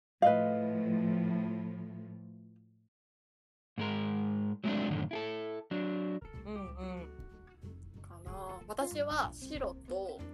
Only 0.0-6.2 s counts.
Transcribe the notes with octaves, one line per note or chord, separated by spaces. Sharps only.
A2 F3 B4 D#5 F5
G#2 G#3 A#4
F#3 G#3 A3 C4 D4
F#2 A2 D3 D#3
E4 G#4 A4
F#3 D4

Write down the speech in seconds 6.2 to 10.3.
うんうん。かな。私は白と